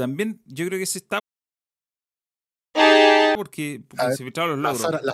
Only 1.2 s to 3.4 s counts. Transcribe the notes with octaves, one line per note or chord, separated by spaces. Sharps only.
D#4 G4 G#4 A5